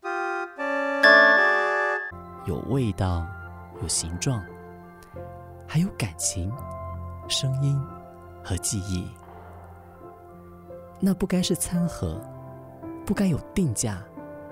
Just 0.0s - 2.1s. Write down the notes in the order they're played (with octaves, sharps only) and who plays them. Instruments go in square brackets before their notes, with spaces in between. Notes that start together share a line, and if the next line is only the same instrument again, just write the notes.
[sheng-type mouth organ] F4 G4 D#6
C#4 D5 A5
[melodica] A3 D4 [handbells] G#6 A6
[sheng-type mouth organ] F#4 G#4 A5 [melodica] D5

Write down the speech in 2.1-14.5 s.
有味道、有形状，还有感情、声音和记忆。那不该是餐盒，不该有定价，